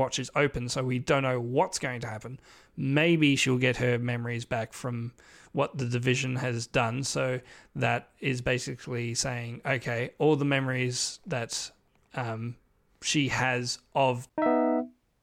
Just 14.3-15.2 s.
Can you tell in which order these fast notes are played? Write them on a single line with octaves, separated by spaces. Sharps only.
D#4 E5 B3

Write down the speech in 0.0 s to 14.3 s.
watch is open so we don't know what's going to happen. Maybe she'll get her memories back from what the division has done. So that is basically saying, okay, all the memories that um, she has of